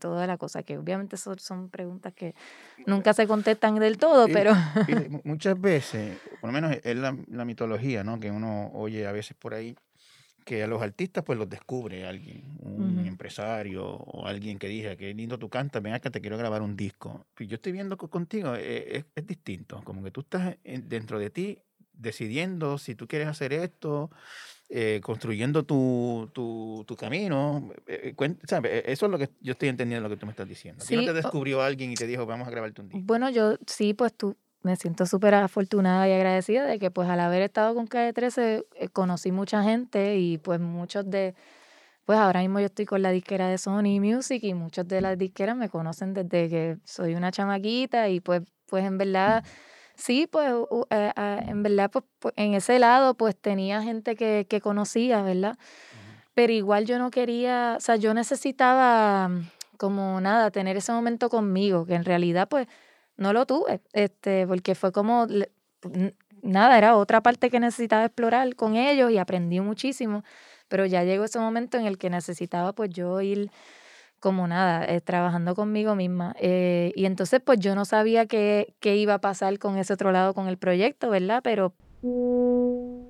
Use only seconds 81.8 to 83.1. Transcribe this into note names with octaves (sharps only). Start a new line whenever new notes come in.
B3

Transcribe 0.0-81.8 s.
toda la cosa, que obviamente son, son preguntas que nunca se contestan del todo, Y- pero y muchas veces, por lo menos es la, la mitología, ¿no? Que uno oye a veces por ahí, que a los artistas pues los descubre alguien, un Ujú. empresario o alguien que diga, qué lindo tú cantas, ven acá, te quiero grabar un disco. Y yo estoy viendo co- contigo, eh, es, es distinto, como que tú estás en- dentro de ti decidiendo si tú quieres hacer esto, eh, construyendo tu, tu, tu camino. eh, eh, ¿sabes? Eh, Eso es lo que yo estoy entendiendo lo que tú me estás diciendo. Aquí no Sí, te o- descubrió alguien y te dijo, vamos a grabarte un disco. Bueno, yo sí, pues tú, me siento súper afortunada y agradecida de que pues al haber estado con Calle 13 eh, conocí mucha gente y pues muchos de, pues ahora mismo yo estoy con la disquera de Sony Music y muchos de las disqueras me conocen desde que soy una chamaquita y pues, pues en verdad, sí, pues u- eh, ah, en verdad pues, pues, en ese lado pues tenía gente que, que conocía, ¿verdad? Pero igual yo no quería, o sea, yo necesitaba como nada, tener ese momento conmigo, que en realidad pues no lo tuve, este, porque fue como, nada, era otra parte que necesitaba explorar con ellos y aprendí muchísimo, pero ya llegó ese momento en el que necesitaba pues yo ir como nada, eh, trabajando conmigo misma. eh, y entonces pues yo no sabía qué, qué iba a pasar con ese otro lado con el proyecto, ¿verdad? Pero